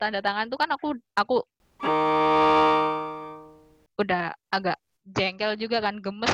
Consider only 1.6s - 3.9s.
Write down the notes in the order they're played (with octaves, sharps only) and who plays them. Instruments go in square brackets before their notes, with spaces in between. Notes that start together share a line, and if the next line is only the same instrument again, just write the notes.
[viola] D#3 D6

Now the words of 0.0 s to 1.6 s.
tanda tangan tuh kan aku aku